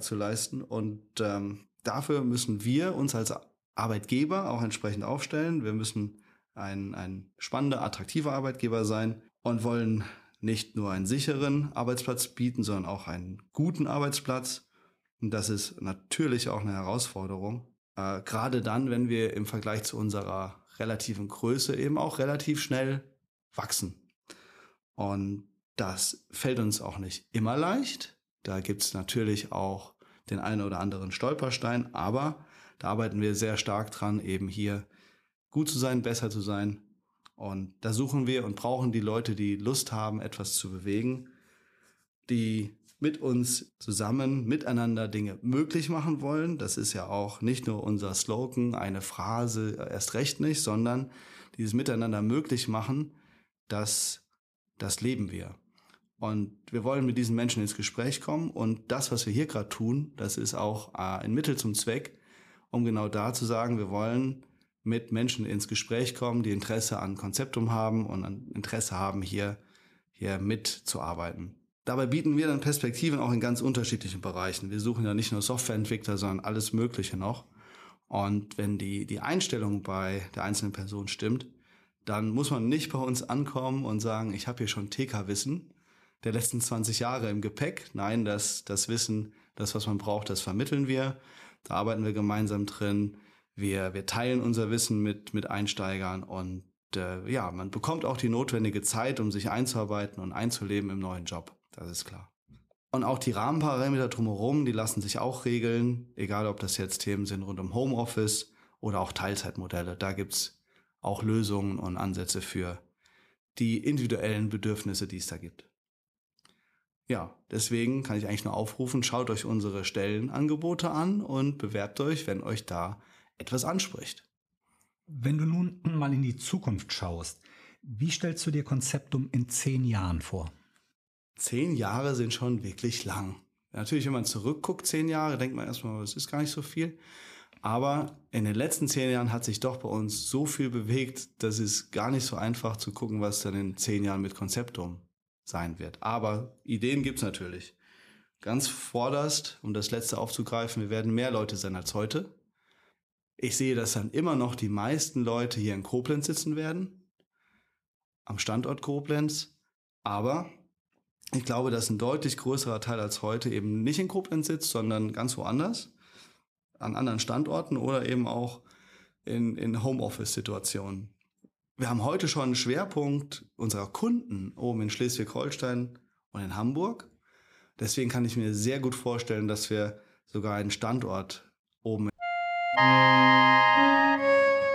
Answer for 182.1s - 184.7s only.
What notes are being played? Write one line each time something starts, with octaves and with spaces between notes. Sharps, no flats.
F5
C3 C4 D#5 G#5 A#5 C6
C#4
C#5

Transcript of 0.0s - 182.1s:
zu leisten. Und ähm, dafür müssen wir uns als Arbeitgeber auch entsprechend aufstellen. Wir müssen ein, ein spannender, attraktiver Arbeitgeber sein und wollen nicht nur einen sicheren Arbeitsplatz bieten, sondern auch einen guten Arbeitsplatz. Und das ist natürlich auch eine Herausforderung. Äh, gerade dann, wenn wir im Vergleich zu unserer relativen Größe eben auch relativ schnell wachsen. Und das fällt uns auch nicht immer leicht. Da gibt's natürlich auch den einen oder anderen Stolperstein, aber da arbeiten wir sehr stark dran, eben hier gut zu sein, besser zu sein. Und da suchen wir und brauchen die Leute, die Lust haben, etwas zu bewegen, die mit uns zusammen, miteinander Dinge möglich machen wollen. Das ist ja auch nicht nur unser Slogan, eine Phrase, erst recht nicht, sondern dieses Miteinander möglich machen, das das leben wir. Und wir wollen mit diesen Menschen ins Gespräch kommen. Und das, was wir hier gerade tun, das ist auch äh, ein Mittel zum Zweck, um genau da zu sagen, wir wollen mit Menschen ins Gespräch kommen, die Interesse an Konzeptum haben und an Interesse haben, hier, hier mitzuarbeiten. Dabei bieten wir dann Perspektiven auch in ganz unterschiedlichen Bereichen. Wir suchen ja nicht nur Softwareentwickler, sondern alles Mögliche noch. Und wenn die, die Einstellung bei der einzelnen Person stimmt, dann muss man nicht bei uns ankommen und sagen, ich habe hier schon TK-Wissen der letzten 20 Jahre im Gepäck. Nein, das, das Wissen, das, was man braucht, das vermitteln wir. Da arbeiten wir gemeinsam drin. Wir, wir teilen unser Wissen mit, mit Einsteigern und äh, ja, man bekommt auch die notwendige Zeit, um sich einzuarbeiten und einzuleben im neuen Job. Das ist klar. Und auch die Rahmenparameter drumherum, die lassen sich auch regeln, egal ob das jetzt Themen sind rund um Homeoffice oder auch Teilzeitmodelle. Da gibt's auch Lösungen und Ansätze für die individuellen Bedürfnisse, die es da gibt. Ja, deswegen kann ich eigentlich nur aufrufen, schaut euch unsere Stellenangebote an und bewerbt euch, wenn euch da etwas anspricht. Wenn du nun mal in die Zukunft schaust, wie stellst du dir Konzeptum in zehn Jahren vor? Zehn Jahre sind schon wirklich lang. Natürlich, wenn man zurückguckt, zehn Jahre, denkt man erstmal, das ist gar nicht so viel. Aber in den letzten zehn Jahren hat sich doch bei uns so viel bewegt, dass es gar nicht so einfach zu gucken, was dann in zehn Jahren mit Konzeptum sein wird. Aber Ideen gibt's natürlich. Ganz vorderst, um das letzte aufzugreifen, wir werden mehr Leute sein als heute. Ich sehe, dass dann immer noch die meisten Leute hier in Koblenz sitzen werden, am Standort Koblenz. Aber ich glaube, dass ein deutlich größerer Teil als heute eben nicht in Koblenz sitzt, sondern ganz woanders an anderen Standorten oder eben auch in, in Homeoffice-Situationen. Wir haben heute schon einen Schwerpunkt unserer Kunden oben in Schleswig-Holstein und in Hamburg. Deswegen kann ich mir sehr gut vorstellen, dass wir sogar einen Standort oben